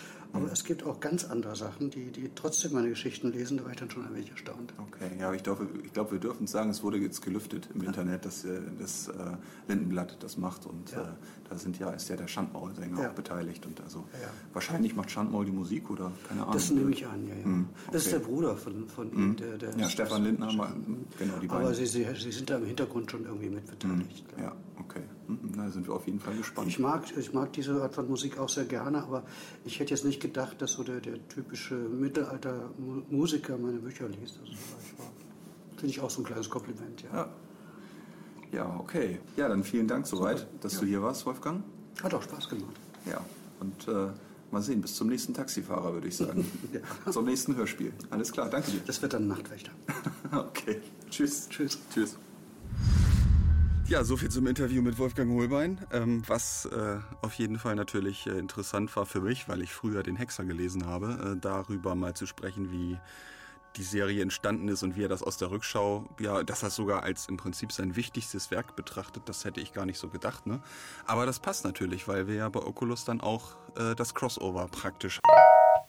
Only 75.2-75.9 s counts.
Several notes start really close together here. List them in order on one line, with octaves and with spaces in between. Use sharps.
A#5 D#5 E5 F#5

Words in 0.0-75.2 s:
Aber mhm. es gibt auch ganz andere Sachen, die, die trotzdem meine Geschichten lesen. Da war ich dann schon ein wenig erstaunt. Okay, ja, aber ich glaube, ich glaube wir dürfen sagen, es wurde jetzt gelüftet im ja. Internet, dass äh, das äh, Lindenblatt das macht. Und ja. äh, da sind ja, ist ja der Schandmaul-Sänger ja. auch beteiligt. Und also wahrscheinlich macht Schandmaul die Musik oder keine Ahnung. Das nehme ich an, ja. ja. Mhm. Okay. Das ist der Bruder von, von ihm. Mhm. Der, der ja, Stefan Lindner, genau, die beiden. Aber sie, sie, sie sind da im Hintergrund schon irgendwie mit beteiligt. Mhm. Ja, okay. Mhm, da sind wir auf jeden Fall gespannt. Ich mag, ich mag diese Art von Musik auch sehr gerne, aber ich hätte jetzt nicht gedacht, dass so der, der typische Mittelalter-Musiker meine Bücher liest. Also, Finde ich auch so ein kleines Kompliment, ja. ja. Ja, okay. Ja, dann vielen Dank soweit, dass ja. du hier warst, Wolfgang. Hat auch Spaß gemacht. Ja, und äh, mal sehen, bis zum nächsten Taxifahrer, würde ich sagen. ja. Zum nächsten Hörspiel. Alles klar, danke dir. Das wird dann Nachtwächter. okay. Tschüss. Tschüss. Tschüss. Ja, so viel zum Interview mit Wolfgang Holbein, ähm, was äh, auf jeden Fall natürlich äh, interessant war für mich, weil ich früher den Hexer gelesen habe, äh, darüber mal zu sprechen, wie die Serie entstanden ist und wie er das aus der Rückschau, ja, dass er sogar als im Prinzip sein wichtigstes Werk betrachtet, das hätte ich gar nicht so gedacht, ne? Aber das passt natürlich, weil wir ja bei Oculus dann auch äh, das Crossover praktisch